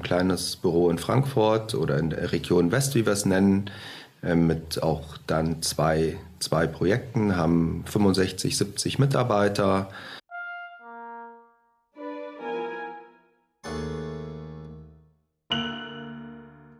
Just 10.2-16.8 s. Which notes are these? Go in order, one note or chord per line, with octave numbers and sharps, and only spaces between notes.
F5
A#3
D4 B4 D5
F3 B3 E4 A#4 G#5
D#2 A3 G#4 F#5 A5 C6
D2 A#3 E6 F#6 F7 F#7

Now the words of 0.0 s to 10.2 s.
kleines Büro in Frankfurt oder in der Region West, wie wir es nennen, ähm, mit auch dann zwei, zwei Projekten, haben 65, 70 Mitarbeiter.